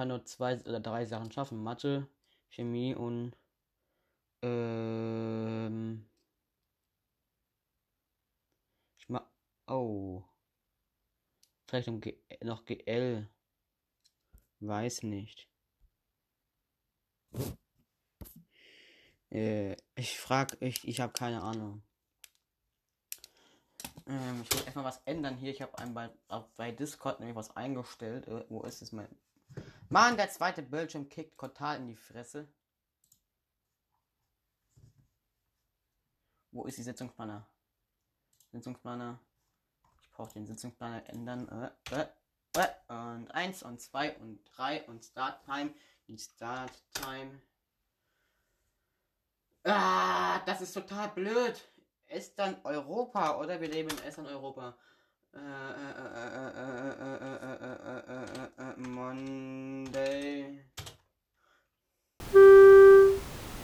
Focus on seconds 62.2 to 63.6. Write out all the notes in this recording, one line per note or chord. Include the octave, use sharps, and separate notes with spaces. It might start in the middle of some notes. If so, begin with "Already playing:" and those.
G4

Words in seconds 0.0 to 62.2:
Fall nur zwei oder drei Sachen schaffen. Mathe, Chemie und ähm ich mach oh vielleicht noch, GL weiß nicht äh, ich frag ich ich habe keine Ahnung ähm, ich will erstmal was ändern hier. Ich habe bei, bei Discord nämlich was eingestellt. Äh, wo ist es mein. Mann, der zweite Bildschirm kickt total in die Fresse. Wo ist die Sitzungsplaner? Sitzungsplaner. Ich brauche den Sitzungsplaner ändern. Äh, äh, äh. Und 1 und 2 und 3 und Start Time. Die Start Time. Ah, das ist total blöd. Estland Europa, oder? Wir leben in Estland Europa. Monday.